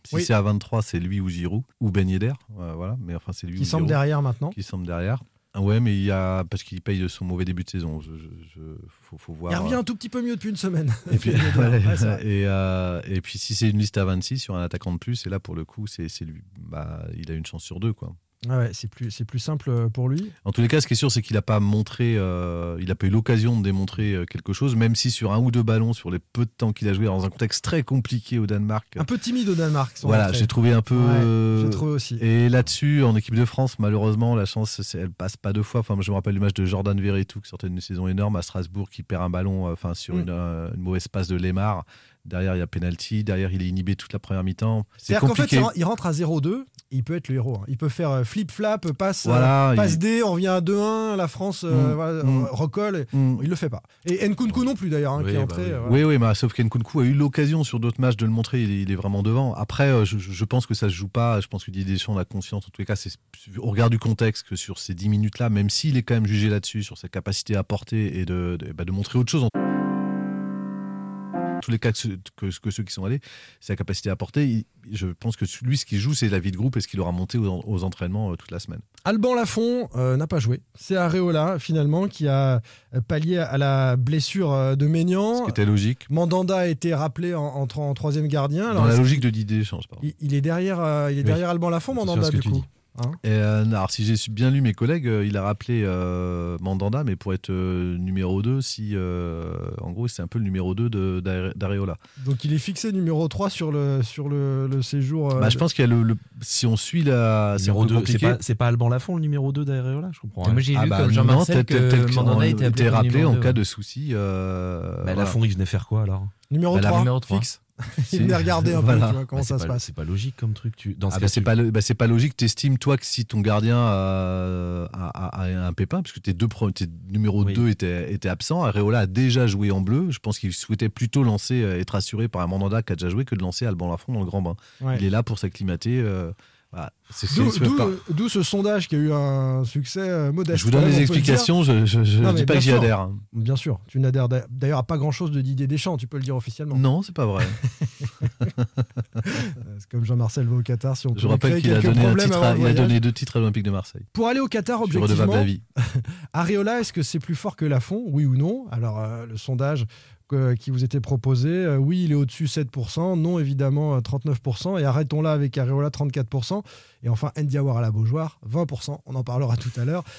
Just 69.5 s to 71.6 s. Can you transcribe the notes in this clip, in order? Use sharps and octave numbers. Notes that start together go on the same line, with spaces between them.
D3 G3 C4 F4
F3 C4 F4